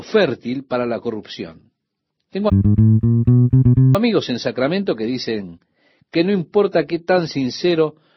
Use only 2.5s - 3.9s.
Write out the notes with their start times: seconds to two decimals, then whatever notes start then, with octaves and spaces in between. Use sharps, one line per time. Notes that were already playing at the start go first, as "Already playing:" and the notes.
2.52 G2
2.64 G#2
2.78 A2
3.03 A#2
3.27 B2
3.53 C3
3.65 B2
3.77 C3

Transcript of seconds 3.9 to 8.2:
amigos en Sacramento que dicen que no importa qué tan sincero